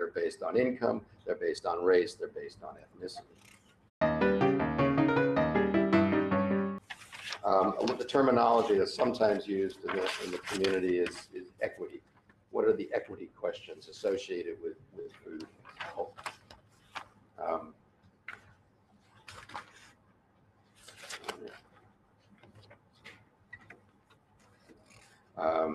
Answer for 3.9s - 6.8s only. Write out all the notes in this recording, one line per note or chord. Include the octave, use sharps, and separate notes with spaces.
D#2 D#5
G3 B4
C#3 G4
D#2
C#3 C#4
C#3 D#4
A#4
C#3 B4
D#2 D#5
G3 G#4
G3 E4
G2 E4
G3 D#4
G2 C#4
G3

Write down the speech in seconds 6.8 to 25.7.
Um, the terminology that's sometimes used in the, in the community is, is equity. What are the equity questions associated with, with food health? Um, um,